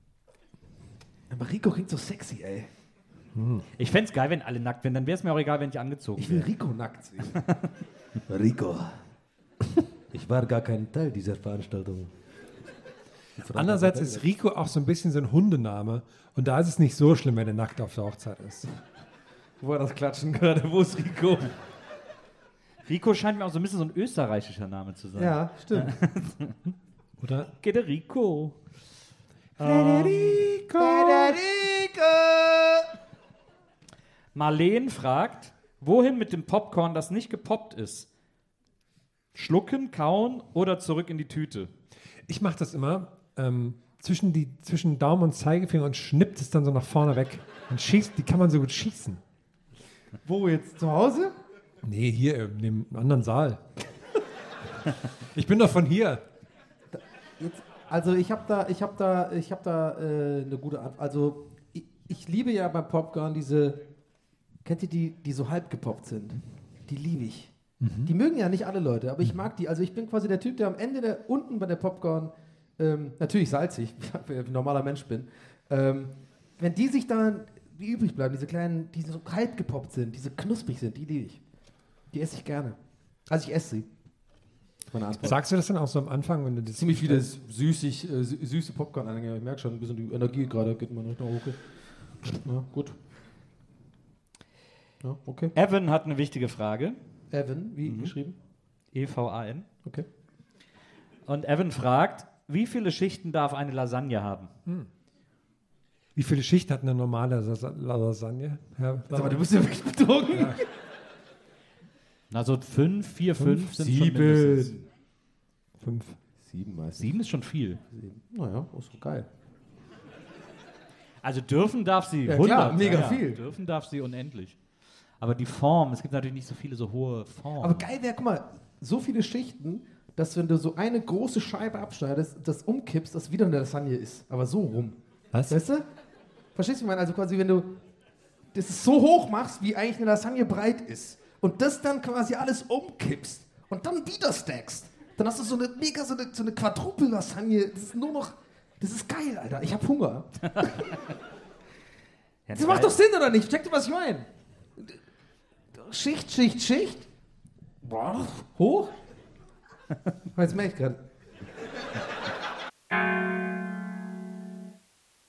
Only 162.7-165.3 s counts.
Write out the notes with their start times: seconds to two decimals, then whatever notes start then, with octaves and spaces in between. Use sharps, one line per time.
162.91 F#3 G#3 A3 F4 F#4 G#4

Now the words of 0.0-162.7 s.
Aber Rico klingt so sexy, ey. Ich fände es geil, wenn alle nackt wären. Dann wäre es mir auch egal, wenn ich angezogen Ich will. Rico nackt sehen. Rico, ich war gar kein Teil dieser Veranstaltung. Andererseits ist Rico auch so ein bisschen so ein Hundename. Und da ist es nicht so schlimm, wenn er nackt auf der Hochzeit ist. Wo war das Klatschen gerade? Wo ist Rico? Rico scheint mir auch so ein bisschen so ein österreichischer Name zu sein. Ja, stimmt. Oder? Federico. Federico! Marleen fragt, wohin mit dem Popcorn, das nicht gepoppt ist? Schlucken, kauen oder zurück in die Tüte? Ich mache das immer ähm, zwischen, die, zwischen Daumen und Zeigefinger und schnippt es dann so nach vorne weg. Und schießt, die kann man so gut schießen. Wo jetzt? Zu Hause? Nee, hier in dem anderen Saal. ich bin doch von hier. Jetzt, also ich habe da, ich habe da, ich habe da äh, eine gute Art. Also ich, ich liebe ja beim Popcorn diese, kennt ihr die, die so halb gepoppt sind? Die liebe ich. Die mögen ja nicht alle Leute, aber ich mag die. Also ich bin quasi der Typ, der am Ende der, unten bei der Popcorn, ähm, natürlich salzig, weil ich ein normaler Mensch bin. Ähm, wenn die sich dann, die übrig bleiben, diese kleinen, die so halb gepoppt sind, die so knusprig sind, die liebe ich. Die esse ich gerne. Also ich esse sie. Meine Antwort Sagst du das dann auch so am Anfang, wenn du das ziemlich viele süßig, äh, sü- süße Popcorn-Anhänger. Ich merke schon, ein bisschen die Energie gerade geht mal Richtung hoch. Ja, gut. Ja, okay. Evan hat eine wichtige Frage. Evan, wie geschrieben? E-V-A-N. Okay. Und Evan fragt, wie viele Schichten darf eine Lasagne haben? Wie viele Schichten hat eine normale Las- Lasagne? Herr Aber du bist ja wirklich betrunken. Na, so fünf, vier, fünf, sind schon sieben. mindestens. Fünf. Sieben meistens. Sieben ist schon viel. Naja, ist doch geil. Also dürfen darf sie Ja, 100. klar, mega ja, viel. Dürfen darf sie unendlich. Aber die Form, es gibt natürlich nicht so viele so hohe Formen. Aber geil wäre, guck mal, so viele Schichten, dass wenn du so eine große Scheibe abschneidest, das umkippst, das wieder eine Lasagne ist. Aber so rum. Was? Weißt du? Verstehst du, ich meine? Also quasi, wenn du das so hoch machst, wie eigentlich eine Lasagne breit ist und das dann quasi alles umkippst und dann wieder stackst, dann hast du so eine mega, so eine, so eine Quadrupel-Lasagne. Das ist nur noch, das ist geil, Alter. Ich hab Hunger. Ja, Das macht doch Sinn, oder nicht? Check dir, was ich meine. Schicht, Schicht, Schicht. Boah, hoch. Jetzt merke ich gerade.